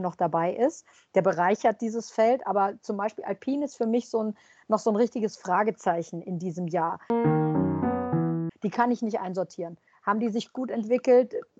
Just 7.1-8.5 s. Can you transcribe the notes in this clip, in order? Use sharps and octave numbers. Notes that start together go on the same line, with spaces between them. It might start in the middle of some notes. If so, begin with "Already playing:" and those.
Already playing: A#3
D#3
F#2
B3
E3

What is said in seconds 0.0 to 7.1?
noch dabei ist. Der bereichert dieses Feld. Aber zum Beispiel Alpine ist für mich so ein, noch so ein richtiges Fragezeichen in diesem Jahr.